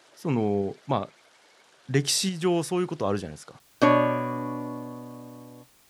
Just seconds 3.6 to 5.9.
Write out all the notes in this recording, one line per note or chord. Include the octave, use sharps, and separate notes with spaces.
B2 D4 C#5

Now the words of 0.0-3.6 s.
そのまあ歴史上そういうことあるじゃないですか。